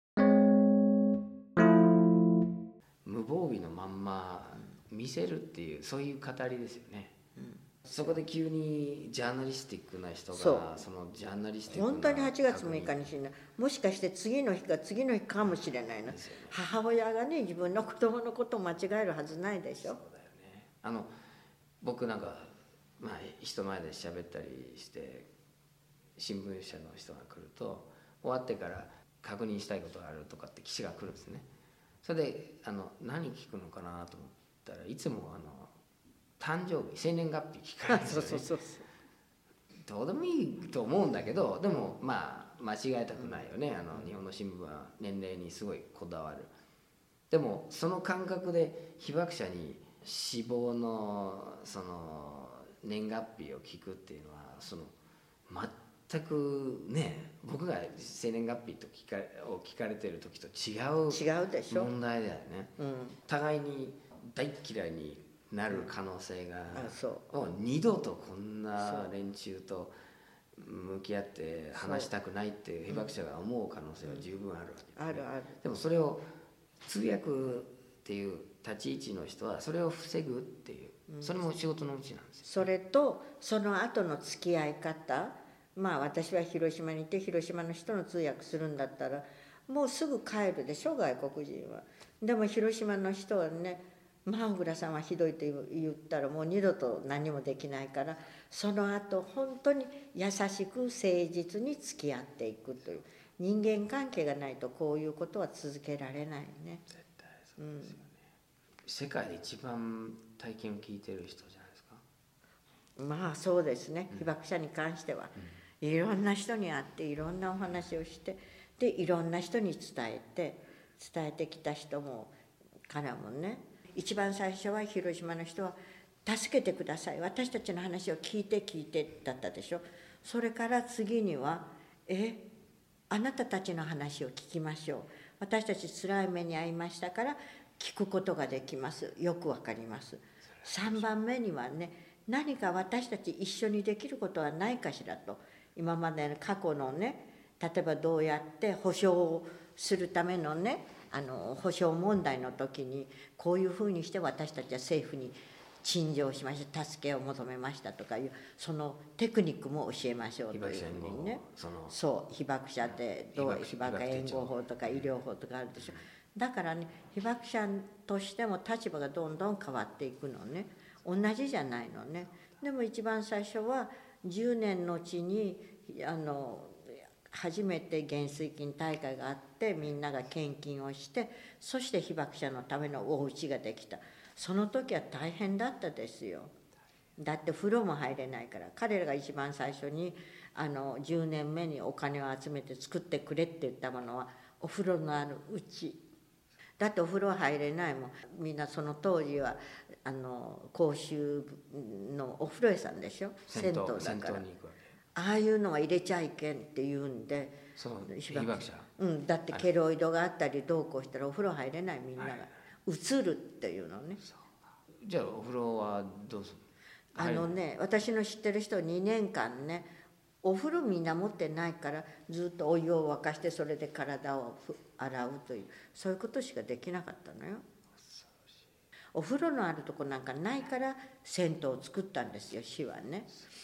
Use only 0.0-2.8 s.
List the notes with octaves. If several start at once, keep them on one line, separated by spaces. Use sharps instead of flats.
G#3 C4 C#5
F3 A3 E4 F4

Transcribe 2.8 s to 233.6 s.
う無防備のまんま見せるっていうそういう語りですよね。うん。そこで急にジャーナリスティックな人がそのジャーナリスティック本当に8月6日に死んだもしかして次の日か次の日かもしれないな、ね、母親がね自分の子供のことを間違えるはずないでしょ。そうだよね。あの僕なんか、まあ、人前で喋ったりして新聞社の人が来ると終わってから確認したいことがあるとかって記者が来るんですね。それであの何聞くのかなと思ったらいつもあの誕生日生年月日聞かれるんですよ、ね、どうでもいいと思うんだけどでもまあ間違えたくないよね。あの日本の新聞は年齢にすごいこだわる。でもその感覚で被爆者に死亡のその年月日を聞くっていうのはその全くね僕が生年月日と聞かを聞かれてる時と違う問題だよね、うん、互いに大嫌いになる可能性が、もう二度とこんな連中と向き合って話したくないって被爆者が思う可能性は十分あるわけです、ね、あるある。でもそれを通訳っていう立ち位置の人はそれを防ぐっていうそれも仕事のうちなんですよ、それとその後の付き合い方まあ私は広島にいて広島の人の通訳するんだったらもうすぐ帰るでしょ外国人は。でも広島の人はねまあ小倉さんはひどいと言ったらもう二度と何もできないからその後本当に優しく誠実に付き合っていくという。人間関係がないとこういうことは続けられないね。絶対そうですよね、うん、世界で一番体験を聞いてる人じゃないですか。まあそうですね、被爆者に関しては、うん、いろんな人に会っていろんなお話をしてでいろんな人に伝えて伝えてきた人もからもね一番最初は広島の人は「助けてください私たちの話を聞いて聞いて」だったでしょ。それから次には「えあなたたちの話を聞きましょう。私たち辛い目に遭いましたから聞くことができます。よくわかります」3番目にはね 何か私たち一緒にできることはないかしらと。今までの過去のね例えばどうやって保証をするためのねあの保障問題の時にこういうふうにして私たちは政府に陳情しました助けを求めましたとかいうそのテクニックも教えましょうというふうにね。そう被爆者でどう被爆援護法とか医療法とかあるでしょ。だからね被爆者としても立場がどんどん変わっていくのね。同じじゃないのね。でも一番最初は 10年のうちに あの初めて減衰金大会があってみんなが献金をしてそして被爆者のためのお家ができた。その時は大変だったですよ。だって風呂も入れないから彼らが一番最初に あの10年目にお金を集めて作ってくれって言ったものは お風呂のあるうち。だってお風呂入れないもん。みんなその当時はあの公衆のお風呂屋さんでしょ？銭湯だから。ああいうのは入れちゃいけんって言うんで。そう。被爆者。うん。だってケロイドがあったりどうこうしたらお風呂入れないみんなが、映るっていうのね。じゃあお風呂はどうする あのね私の知ってる人2年間ね お風呂みんな持ってないからずっとお湯を沸かしてそれで体を洗うというそういうことしかできなかったのよ。お風呂のあるとこなんかないから銭湯を作ったんですよ市はね。